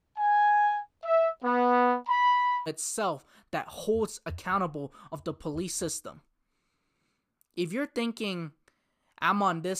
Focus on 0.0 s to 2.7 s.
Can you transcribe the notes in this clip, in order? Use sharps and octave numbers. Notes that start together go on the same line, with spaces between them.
G#5
E5
B3
B5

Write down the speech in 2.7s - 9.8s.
itself that holds accountable of the police system. If you're thinking I'm on this